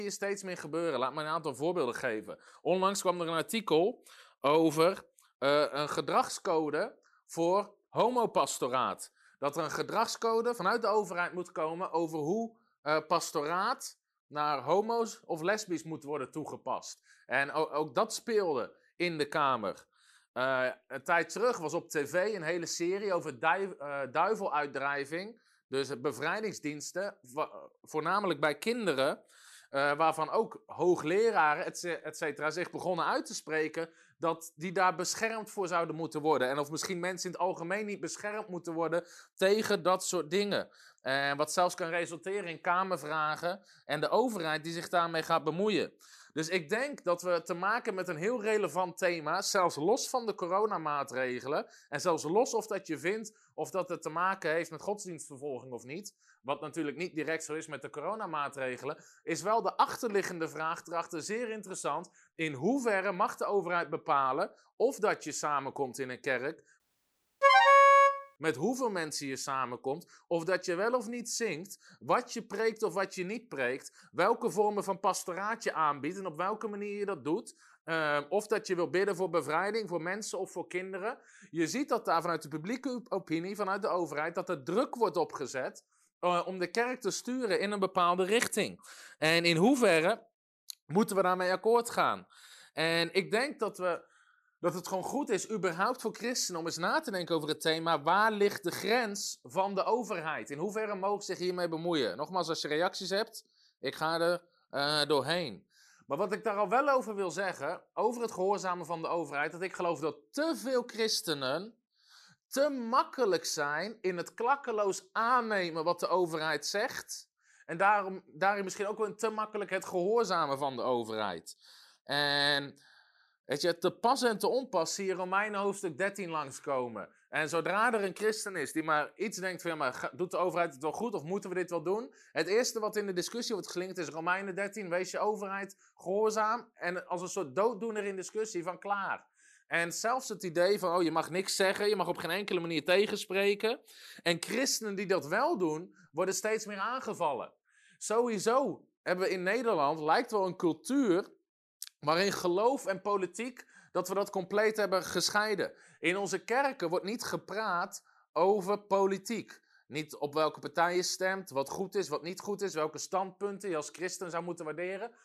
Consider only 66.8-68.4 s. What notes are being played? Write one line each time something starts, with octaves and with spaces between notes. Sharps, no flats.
C#5
C6
G5
A#5
C#5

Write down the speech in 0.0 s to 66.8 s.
je steeds meer gebeuren. Laat me een aantal voorbeelden geven. Onlangs kwam er een artikel over uh, een gedragscode voor homopastoraat. Dat er een gedragscode vanuit de overheid moet komen over hoe uh, pastoraat naar homo's of lesbisch moet worden toegepast. En ook, dat speelde in de Kamer. Uh, een tijd terug was op tv een hele serie over uh, duiveluitdrijving. Dus bevrijdingsdiensten, voornamelijk bij kinderen. Uh, waarvan ook hoogleraren, et cetera, zich begonnen uit te spreken dat die daar beschermd voor zouden moeten worden. En of misschien mensen in het algemeen niet beschermd moeten worden tegen dat soort dingen. En wat zelfs kan resulteren in kamervragen en de overheid die zich daarmee gaat bemoeien. Dus ik denk dat we te maken met een heel relevant thema, zelfs los van de coronamaatregelen. En zelfs los of dat je vindt of dat het te maken heeft met godsdienstvervolging of niet. Wat natuurlijk niet direct zo is met de coronamaatregelen. Is wel de achterliggende vraag erachter zeer interessant. In hoeverre mag de overheid bepalen of dat je samenkomt in een kerk,